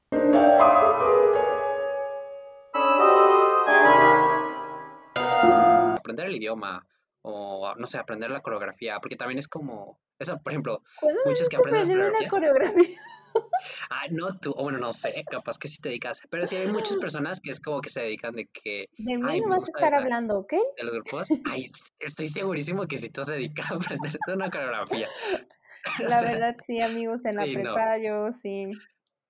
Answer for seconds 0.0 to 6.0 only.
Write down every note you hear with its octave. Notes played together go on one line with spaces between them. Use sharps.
D4 D#4 A#4 C5
C#5 D5 E5 F5 G5
E5 F5 B5 C6 D6 D#6
A4
G#4 A#4 B4 D6
C#5 G#5
C#4 D4 A4 D#5 B5 E6
F#4 G4 A4 C5 D#5
A3 D4 D#4 G4 G#4 G#5
D#2 C3 C#4 B5
B3 A#4 F5
A2 F3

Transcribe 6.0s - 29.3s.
aprender el idioma o, no sé, aprender la coreografía, porque también es como, eso, por ejemplo, ¿Cuándo me muchos que aprenden una coreografías. coreografía? Ah, no, tú, o bueno, no sé, capaz que sí te dedicas, pero sí hay muchas personas que es como que se dedican de que, De mí no vas a estar esta, hablando, ¿ok? de los grupos, ay, estoy segurísimo que si te has dedicado a aprenderte una coreografía. O La sea, verdad, sí, amigos, en la sí, no, prepa yo sí,